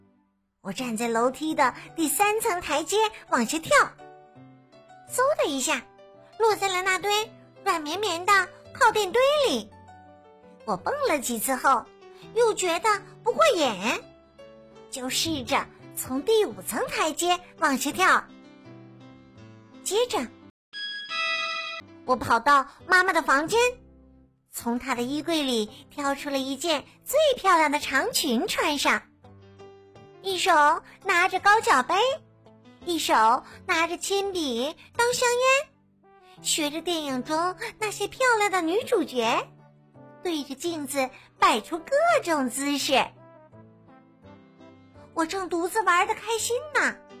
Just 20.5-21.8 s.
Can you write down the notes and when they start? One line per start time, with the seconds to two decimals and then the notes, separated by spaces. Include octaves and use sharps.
20.74 G#6
21.09 E5 D#6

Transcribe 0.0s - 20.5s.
我站在楼梯的第三层台阶往下跳，嗖的一下，落在了那堆。软绵绵的靠垫堆里，我蹦了几次后，又觉得不过瘾，就试着从第五层台阶往下跳。接着，